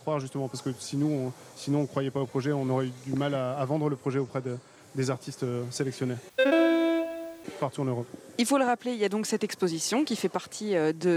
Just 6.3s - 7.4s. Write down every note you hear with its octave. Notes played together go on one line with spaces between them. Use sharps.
C5
C#4
E4